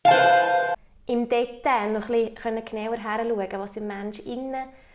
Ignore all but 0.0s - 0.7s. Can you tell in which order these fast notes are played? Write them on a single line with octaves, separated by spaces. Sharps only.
F5 A5 C5 B4